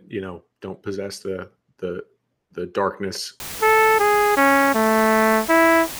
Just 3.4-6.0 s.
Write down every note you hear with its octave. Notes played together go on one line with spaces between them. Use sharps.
A4
G#4
C#4
A3
E4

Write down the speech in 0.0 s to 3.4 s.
you know, don't possess the the the darkness